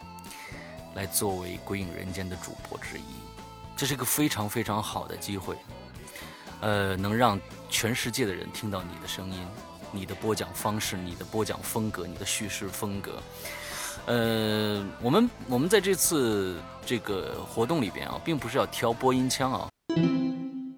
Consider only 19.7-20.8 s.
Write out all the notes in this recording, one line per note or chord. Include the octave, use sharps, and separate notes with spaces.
E4
E3
C4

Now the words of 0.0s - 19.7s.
来，来作为鬼影人间的主播之一。这是一个非常非常好的机会，呃，能让全世界的人听到你的声音、你的播讲方式、你的播讲风格、你的叙事风格。呃，我们我们在这次这个活动里边啊，并不是要挑播音腔啊。